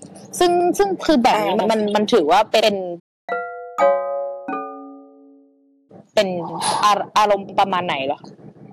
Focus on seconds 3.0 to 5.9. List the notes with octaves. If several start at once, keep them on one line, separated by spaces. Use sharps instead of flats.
B4 F5
F#4 C#5 F5 G#5 D#6
C#4 A4